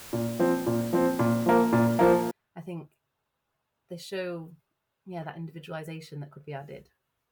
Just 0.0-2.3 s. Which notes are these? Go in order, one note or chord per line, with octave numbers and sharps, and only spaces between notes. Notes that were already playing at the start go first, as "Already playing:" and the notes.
A#2
F3 C4
A#2
F3 C4
A#2
F3 A#3
A#2
F3 A#3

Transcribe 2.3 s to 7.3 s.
I think they show yeah, that individualization that could be added.